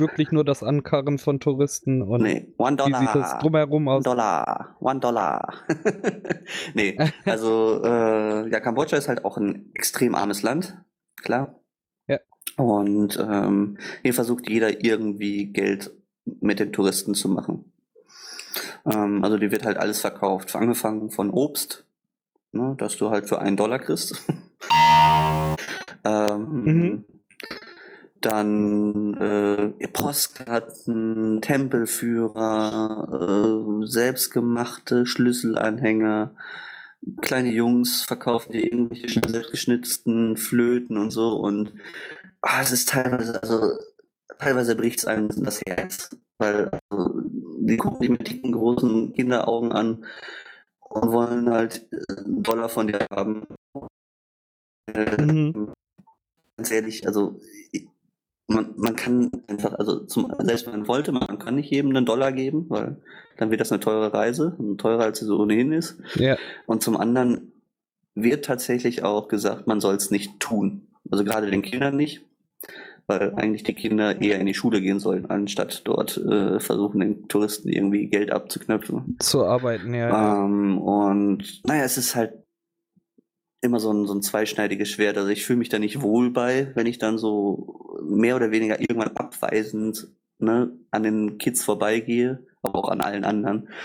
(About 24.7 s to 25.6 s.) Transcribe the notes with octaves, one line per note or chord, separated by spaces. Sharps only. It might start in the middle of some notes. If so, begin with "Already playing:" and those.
D#2 A#5